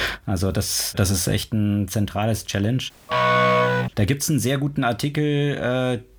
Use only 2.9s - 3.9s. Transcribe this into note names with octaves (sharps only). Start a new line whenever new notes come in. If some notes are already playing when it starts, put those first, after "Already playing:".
B1 B4 D#5 C#6